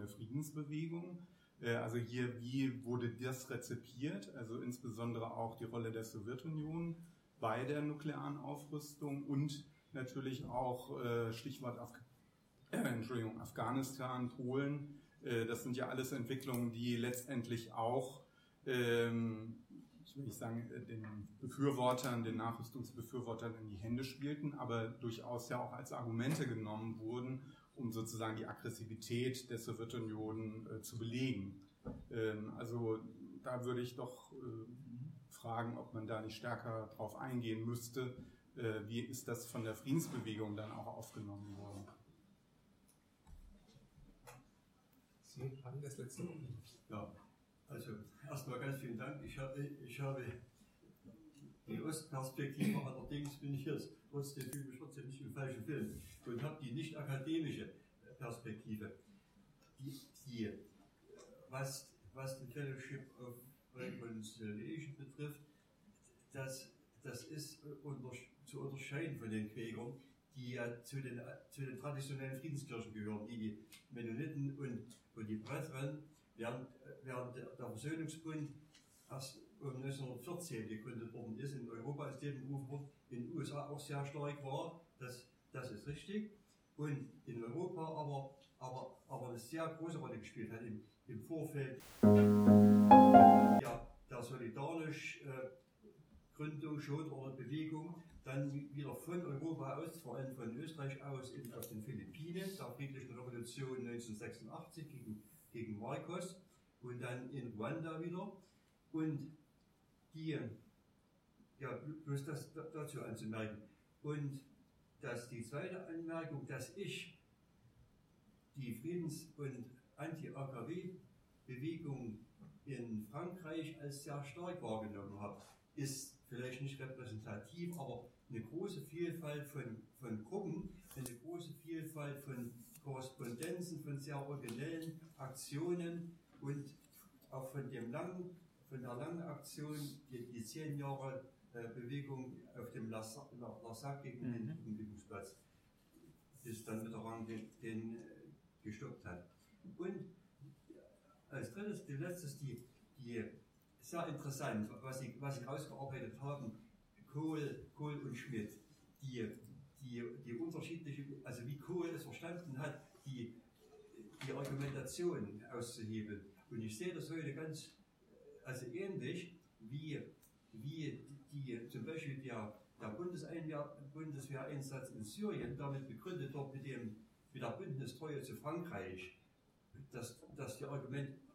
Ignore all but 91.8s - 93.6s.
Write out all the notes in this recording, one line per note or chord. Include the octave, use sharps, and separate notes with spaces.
G#2
G#2
C4 G#5
F5
G5